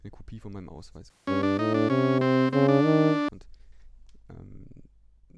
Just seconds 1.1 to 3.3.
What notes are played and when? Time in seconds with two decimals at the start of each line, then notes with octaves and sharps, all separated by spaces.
1.27 G2 C#4
1.43 D4
1.59 A2 D#4
1.74 D4
1.90 C3 C#4
2.21 C4
2.53 C#3 C4
2.68 D4
2.84 D#3